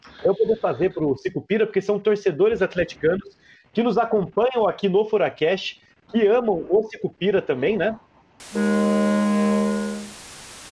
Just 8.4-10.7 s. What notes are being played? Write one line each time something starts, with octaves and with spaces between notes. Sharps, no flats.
D#2 G#3